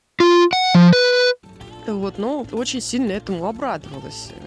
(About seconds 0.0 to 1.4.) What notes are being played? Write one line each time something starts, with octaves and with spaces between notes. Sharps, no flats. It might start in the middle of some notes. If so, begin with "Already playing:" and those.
F4
F#5
F3
B4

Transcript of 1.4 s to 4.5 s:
Вот, но очень сильно этому обрадовалась.